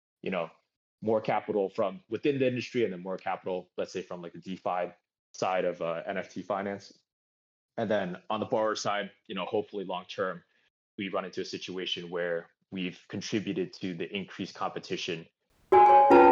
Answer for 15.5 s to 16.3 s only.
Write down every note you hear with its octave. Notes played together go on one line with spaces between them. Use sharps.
F#4 D5 G#5
C#5 G#5
C#4 F4 B4 A5 A#5